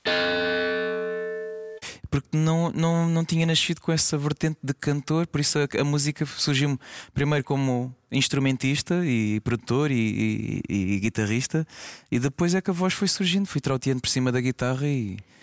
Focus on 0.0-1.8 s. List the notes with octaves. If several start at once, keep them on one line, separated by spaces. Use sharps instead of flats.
A4 D#5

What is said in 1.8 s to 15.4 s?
porque não, não, não tinha nascido com essa vertente de cantor, por isso a, a música surgiu primeiro como instrumentista e produtor e, e, e, guitarrista, e depois é que a voz foi surgindo, fui trauteando por cima da guitarra e,